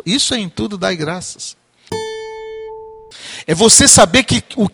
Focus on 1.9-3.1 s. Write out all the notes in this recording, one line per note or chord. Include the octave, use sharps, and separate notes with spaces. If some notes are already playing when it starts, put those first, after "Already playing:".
A4